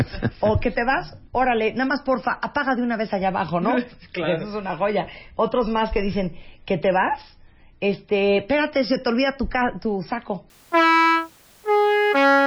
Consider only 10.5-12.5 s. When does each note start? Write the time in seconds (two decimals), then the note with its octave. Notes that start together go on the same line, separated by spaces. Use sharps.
10.73 E4
11.66 G#4
12.14 C#4